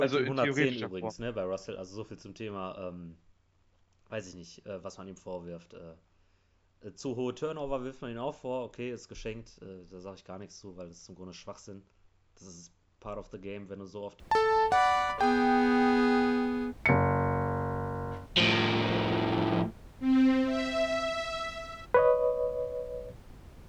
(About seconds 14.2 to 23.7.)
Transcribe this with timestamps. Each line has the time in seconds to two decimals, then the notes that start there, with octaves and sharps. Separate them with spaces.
14.31 A4 A5
14.72 D5 F#5 B5
15.21 B3 G#4 G5
16.86 F#1 C#7
18.37 A2 F3
19.99 C4
20.45 E5
21.94 B4 C#5 D#5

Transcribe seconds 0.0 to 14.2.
Also in 110 theoretischer übrigens, ne, bei Russell. Also so viel zum Thema, ähm, weiß ich nicht, äh, was man ihm vorwirft. Äh, zu hohe Turnover wirft man ihm auch vor. Okay, ist geschenkt. Äh, da sage ich gar nichts zu, weil das ist im Grunde Schwachsinn. Das ist part of the game, wenn du so oft